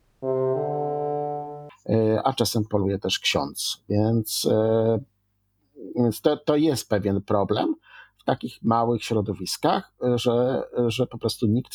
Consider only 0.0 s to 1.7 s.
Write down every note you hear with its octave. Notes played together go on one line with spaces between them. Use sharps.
C3
D3